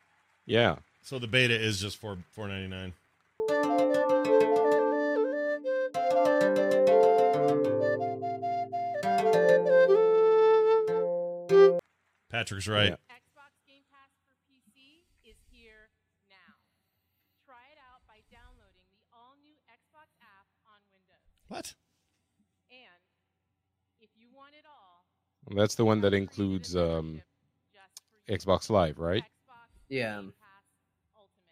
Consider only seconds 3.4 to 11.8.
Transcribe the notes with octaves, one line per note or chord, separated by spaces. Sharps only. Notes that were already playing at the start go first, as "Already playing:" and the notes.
Already playing: A3
D4 D5
C4
F5
C4
D5
D4
C4 C5
A3
C5
A3
F5
D4
D5
D4
C5
D5
A4
C5
D5
C5
C4 F5
D4 F5
C4 D5
G3
C4 D5
C4
A3 F5
C4
C4
D3
C3
A2
D5
F5
F5
F5
F5
D5
G3 F5
A3
F5
F3 D5
F3
D5
C5
G4
A4
F3
F3 G4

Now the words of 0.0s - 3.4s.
Yeah. so the beta is just for 4.99.